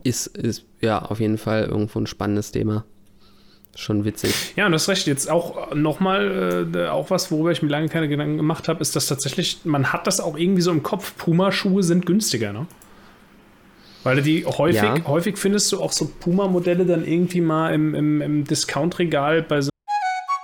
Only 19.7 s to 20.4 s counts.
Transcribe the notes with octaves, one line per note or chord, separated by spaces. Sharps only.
G#5
G#5
F#5
C#6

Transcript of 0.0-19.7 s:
Ist, ist ja auf jeden Fall irgendwo ein spannendes Thema. Schon witzig. Ja, und das recht. Jetzt auch nochmal, äh, auch was, worüber ich mir lange keine Gedanken gemacht habe, ist, dass tatsächlich, man hat das auch irgendwie so im Kopf, Puma-Schuhe sind günstiger, ne? Weil die häufig, ja. häufig findest du auch so Puma-Modelle dann irgendwie mal im, im, im Discount-Regal bei so